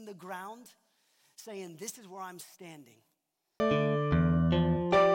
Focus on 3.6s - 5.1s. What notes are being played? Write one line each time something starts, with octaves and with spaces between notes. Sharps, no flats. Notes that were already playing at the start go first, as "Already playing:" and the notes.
Already playing: A3 D5
D3
E2
F3
G4 D5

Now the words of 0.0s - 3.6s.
the ground, saying, This is where I'm standing?